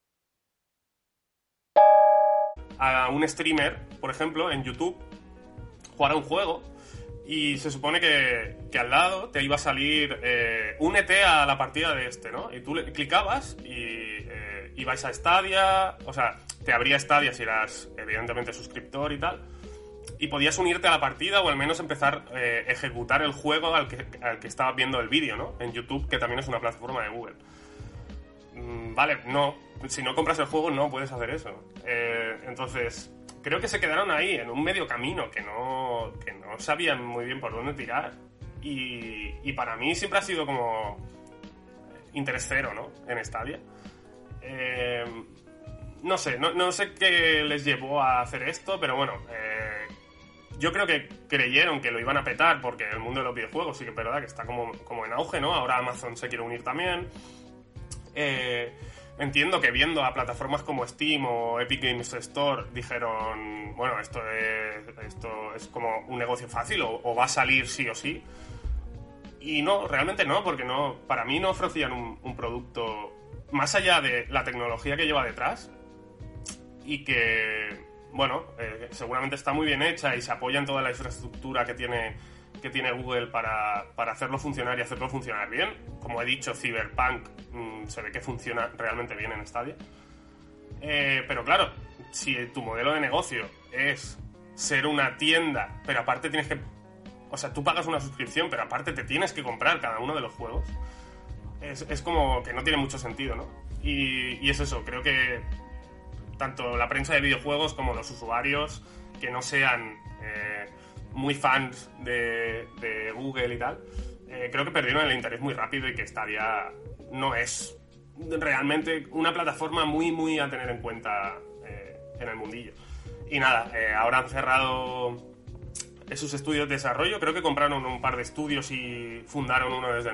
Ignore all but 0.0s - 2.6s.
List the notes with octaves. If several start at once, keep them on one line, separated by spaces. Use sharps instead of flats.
D5 D#5 G#5